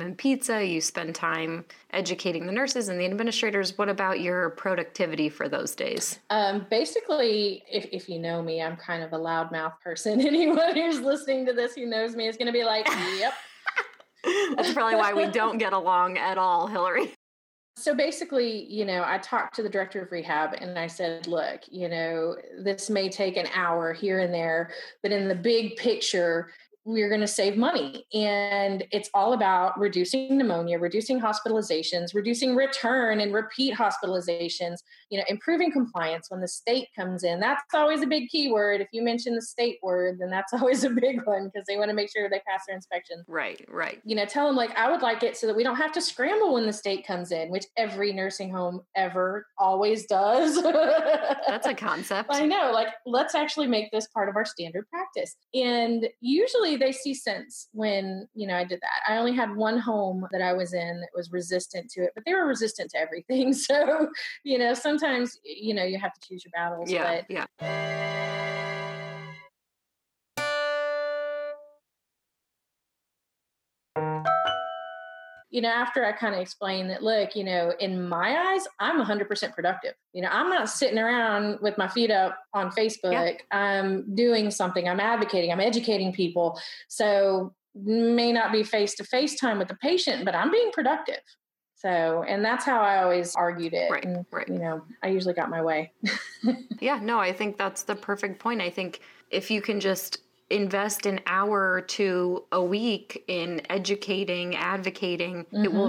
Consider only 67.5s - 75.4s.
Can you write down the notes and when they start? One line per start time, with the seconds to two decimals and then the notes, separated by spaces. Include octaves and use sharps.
67.61 D#3 G#3 G4 C#5 D5 E5 B5 C7
70.37 D4
73.96 D#3 A#4
74.25 E5 F#5 E6 G6
74.45 F#6 F#7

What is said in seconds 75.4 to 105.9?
you know, after I kind of explained that, look, you know, in my eyes, I'm 100% productive. You know, I'm not sitting around with my feet up on Facebook. Yeah. I'm doing something, I'm advocating, I'm educating people. So, may not be face to face time with the patient, but I'm being productive. So, and that's how I always argued it. Right, and, right. You know, I usually got my way. Yeah, no, I think that's the perfect point. I think if you can just invest an hour or two a week in educating, advocating, it will mm-hmm.